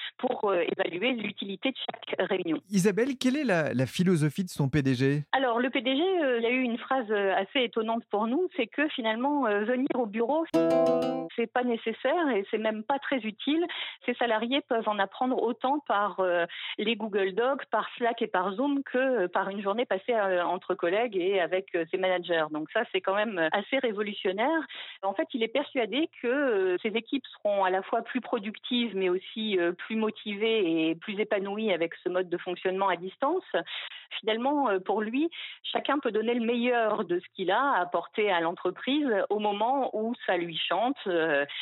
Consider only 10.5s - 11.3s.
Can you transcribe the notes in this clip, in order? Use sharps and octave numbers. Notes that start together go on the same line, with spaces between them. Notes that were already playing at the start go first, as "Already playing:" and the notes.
E3 B3 E4
C4
B3
C4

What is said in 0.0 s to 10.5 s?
pour évaluer l'utilité de chaque réunion. Isabelle, quelle est la, philosophie de son PDG Alors, le PDG, euh, il y a eu une phrase euh, assez étonnante pour nous, c'est que finalement, euh, venir au bureau,